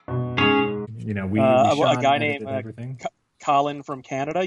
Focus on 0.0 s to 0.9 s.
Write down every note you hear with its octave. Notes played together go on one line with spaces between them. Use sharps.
B2
G#2 C#4 G#4 C#5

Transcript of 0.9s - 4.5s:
You know, we, Uh, we a- a guy named, uh, everything. Colin from Canada.